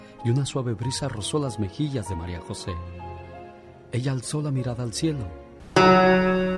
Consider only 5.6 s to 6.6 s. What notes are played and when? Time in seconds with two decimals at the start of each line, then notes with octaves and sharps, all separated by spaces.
5.76 F#3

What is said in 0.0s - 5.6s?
y una suave brisa rozó las mejillas de María José. Ella alzó la mirada al cielo